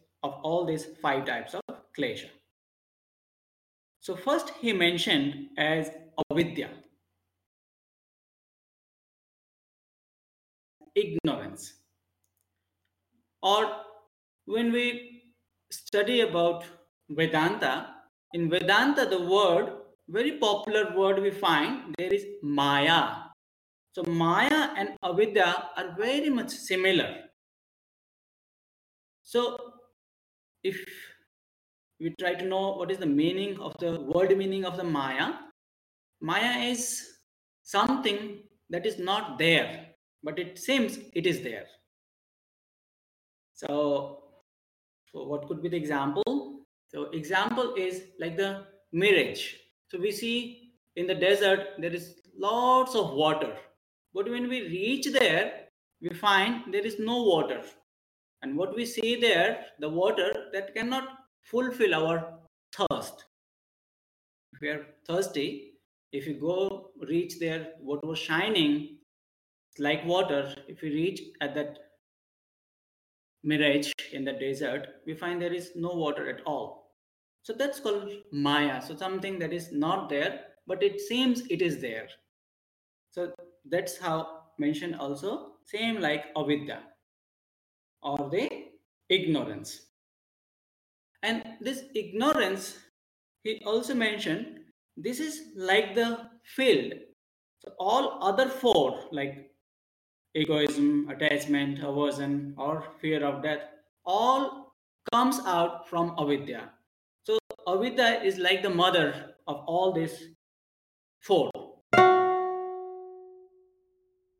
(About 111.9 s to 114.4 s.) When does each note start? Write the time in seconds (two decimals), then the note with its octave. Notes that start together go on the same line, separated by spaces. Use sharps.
111.93 F#4 F5